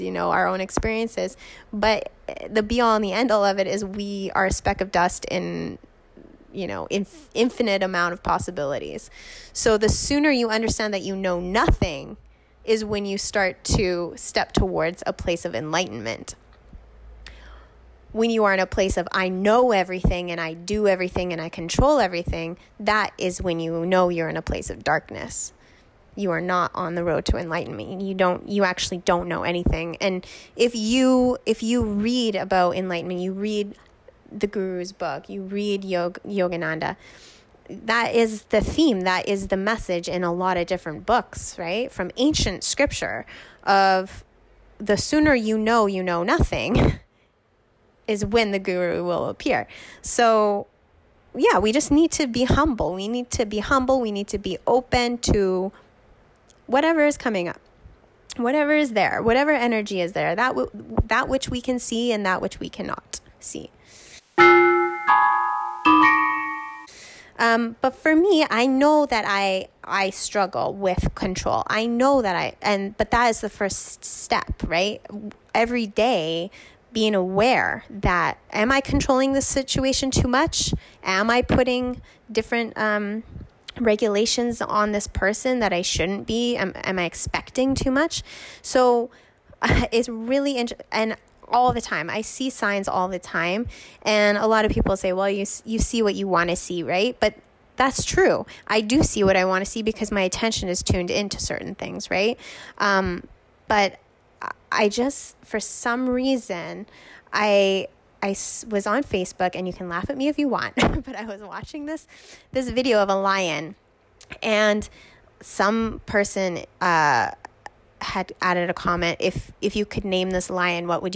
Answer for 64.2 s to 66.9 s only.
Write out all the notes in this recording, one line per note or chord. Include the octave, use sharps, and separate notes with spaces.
F4 G#5 E6 F#6 A6 C7
G#5 A5 B5 C#6 D#6 G#6
D#4 B5 D6 D#6 E7 G7
A5 C#6 A#6 C#7 D7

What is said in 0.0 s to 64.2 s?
you know, our own experiences, but the be all and the end all of it is we are a speck of dust in you know inf- infinite amount of possibilities so the sooner you understand that you know nothing is when you start to step towards a place of enlightenment when you are in a place of I know everything and I do everything and I control everything, that is when you know you're in a place of darkness. You are not on the road to enlightenment. You don't you actually don't know anything. And if you if you read about enlightenment, you read the guru's book, you read Yog, Yogananda, that is the theme, that is the message in a lot of different books, right? From ancient scripture of the sooner you know you know nothing is when the guru will appear. So yeah, we just need to be humble. We need to be humble. We need to be open to whatever is coming up whatever is there, whatever energy is there, that w- that which we can see and that which we cannot see.